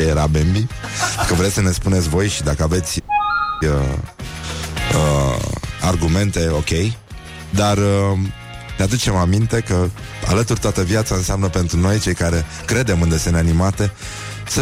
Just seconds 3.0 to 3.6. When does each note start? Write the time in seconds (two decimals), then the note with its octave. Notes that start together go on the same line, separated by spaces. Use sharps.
3.09 G#5
3.19 D#6
3.30 F6
3.39 D#6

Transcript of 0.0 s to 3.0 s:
era Bambi. Că vreți să ne spuneți voi și dacă aveți